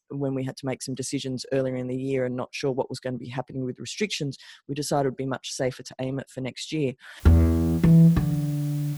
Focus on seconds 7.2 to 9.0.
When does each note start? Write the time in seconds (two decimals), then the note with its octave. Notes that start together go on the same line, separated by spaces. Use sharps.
7.25 E2
7.84 E3
8.16 D3